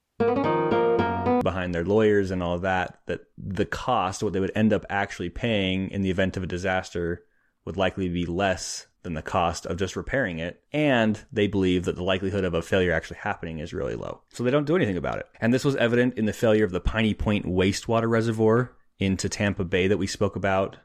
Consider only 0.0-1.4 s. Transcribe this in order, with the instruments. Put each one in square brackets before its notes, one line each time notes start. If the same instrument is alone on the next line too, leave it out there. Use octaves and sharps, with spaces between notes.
[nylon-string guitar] A#3
B3
C#4
D#3 F3 D#4
F3 A#3 A#4
F#2 A#3 A#4
B3